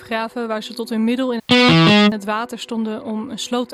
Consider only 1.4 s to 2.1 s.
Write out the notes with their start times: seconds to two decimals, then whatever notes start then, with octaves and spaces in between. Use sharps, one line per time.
1.51 B3
1.69 E3
1.87 G#3